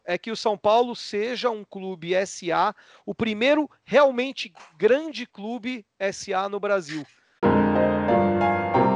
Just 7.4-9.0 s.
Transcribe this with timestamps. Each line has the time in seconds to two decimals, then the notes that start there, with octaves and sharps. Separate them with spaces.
7.43 F2 D3 G#3 A#4
7.75 C5 D#5
8.08 G2 F3 A#3 D5 F5
8.41 F5 G#5
8.74 C3 G3 A#3 G5 A#5